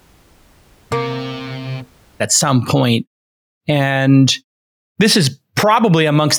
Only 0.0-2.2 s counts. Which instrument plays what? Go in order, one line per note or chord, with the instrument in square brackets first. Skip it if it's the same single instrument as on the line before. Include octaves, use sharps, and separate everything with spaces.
[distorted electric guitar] C3 [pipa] A#3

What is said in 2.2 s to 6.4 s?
at some point. And this is probably amongst